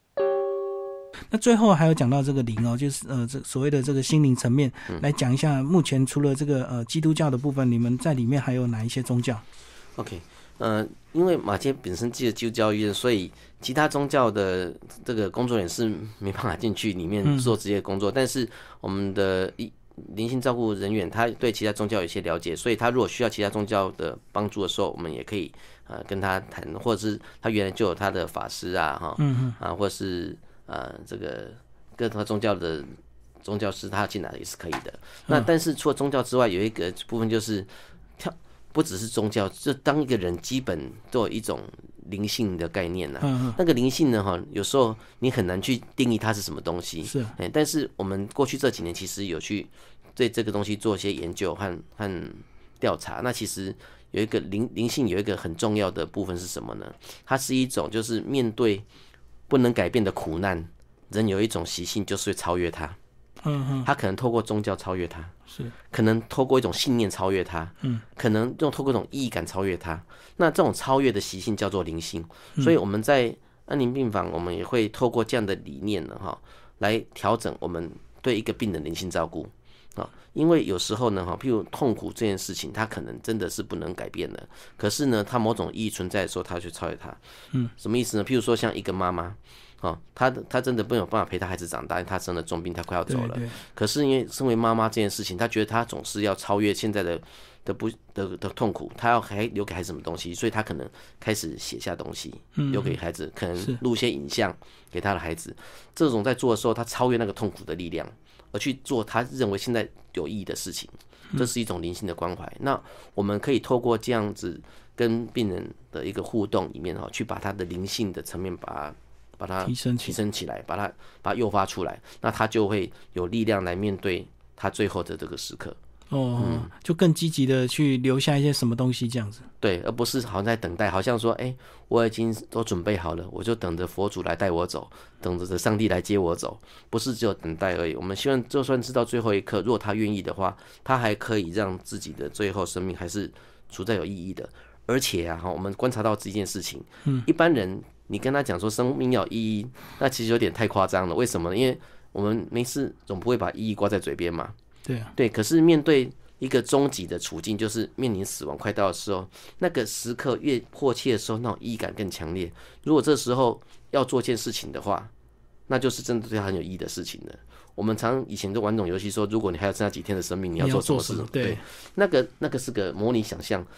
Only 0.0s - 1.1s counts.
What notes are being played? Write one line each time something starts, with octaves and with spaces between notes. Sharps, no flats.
G4 C#5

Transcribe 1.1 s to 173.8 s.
那最后还有讲到这个灵哦，就是呃这所谓的这个心灵层面，来讲一下目前除了这个呃基督教的部分，你们在里面还有哪一些宗教？OK。呃，因为马街本身是基督教医院，所以其他宗教的这个工作人员是没办法进去里面做职业工作。但是我们的一灵性照顾人员，他对其他宗教有一些了解，所以他如果需要其他宗教的帮助的时候，我们也可以呃跟他谈，或者是他原来就有他的法师啊，哈，啊，或者是呃这个各他宗教的宗教师，他进来也是可以的。那但是除了宗教之外，有一个部分就是跳。不只是宗教，就当一个人基本都有一种灵性的概念呐。嗯那个灵性呢，哈，有时候你很难去定义它是什么东西。是。哎，但是我们过去这几年其实有去对这个东西做一些研究和和调查。那其实有一个灵灵性有一个很重要的部分是什么呢？它是一种就是面对不能改变的苦难，人有一种习性就是会超越它。嗯嗯，他可能透过宗教超越他，是，可能透过一种信念超越他，嗯，可能用透过一种意义感超越他。那这种超越的习性叫做灵性，所以我们在安宁病房，我们也会透过这样的理念呢，哈，来调整我们对一个病人灵性照顾啊。因为有时候呢，哈，譬如痛苦这件事情，它可能真的是不能改变的，可是呢，它某种意义存在的时候，它去超越它。嗯，什么意思呢？譬如说，像一个妈妈。哦，他他真的没有办法陪他孩子长大，因为她生了重病，他快要走了。可是因为身为妈妈这件事情，他觉得他总是要超越现在的的不的的痛苦，他要还留给孩子什么东西，所以他可能开始写下东西，留给孩子，可能录一些影像给他的孩子。这种在做的时候，他超越那个痛苦的力量，而去做他认为现在有意义的事情，这是一种灵性的关怀。那我们可以透过这样子跟病人的一个互动里面哈，去把他的灵性的层面把它。把它提升提升起来，把它把它诱发出来，那他就会有力量来面对他最后的这个时刻。哦，就更积极的去留下一些什么东西这样子。对，而不是好像在等待，好像说，哎，我已经都准备好了，我就等着佛祖来带我走，等着上帝来接我走，不是只有等待而已。我们希望，就算知道最后一刻，如果他愿意的话，他还可以让自己的最后生命还是处在有意义的。而且啊，哈，我们观察到这件事情，嗯，一般人。你跟他讲说生命要意义，那其实有点太夸张了。为什么？因为我们没事总不会把意义挂在嘴边嘛。对啊。对，可是面对一个终极的处境，就是面临死亡快到的时候，那个时刻越迫切的时候，那种意义感更强烈。如果这时候要做件事情的话，那就是真的对他很有意义的事情了。我们常以前都玩种游戏，说如果你还有剩下几天的生命，你要做什么事？对，那个那个是个模拟想象。